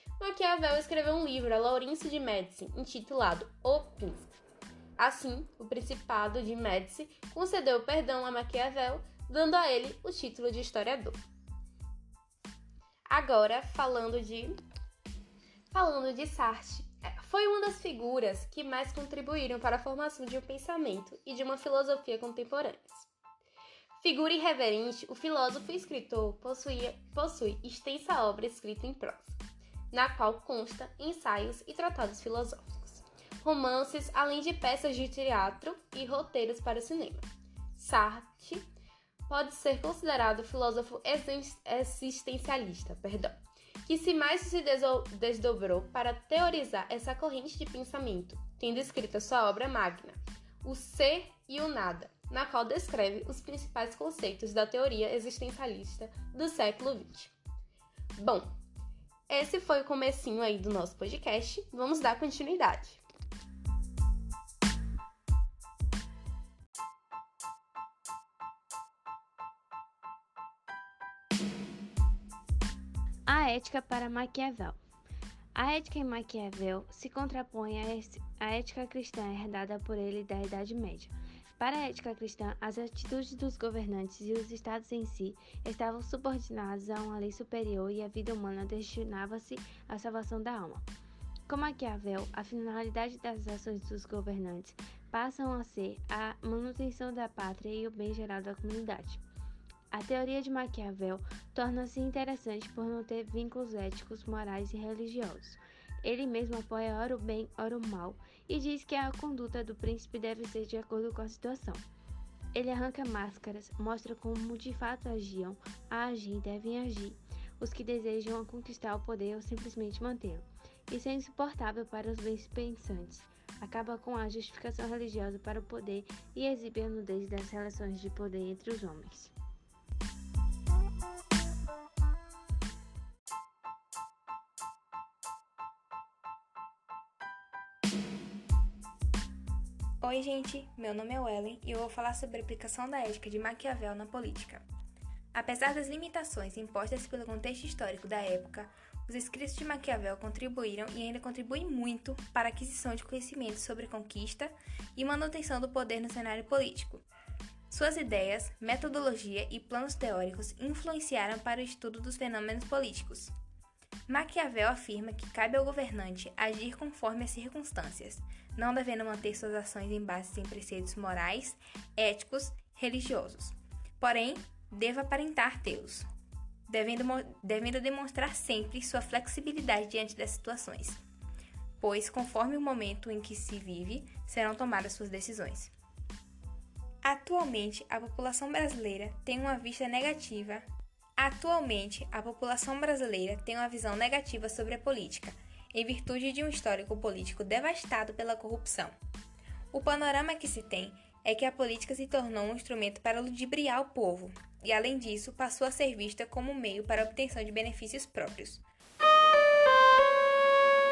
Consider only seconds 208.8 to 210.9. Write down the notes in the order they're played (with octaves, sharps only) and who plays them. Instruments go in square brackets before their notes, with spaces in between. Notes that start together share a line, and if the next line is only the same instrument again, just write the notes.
[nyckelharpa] D#5
D5
C5
C#5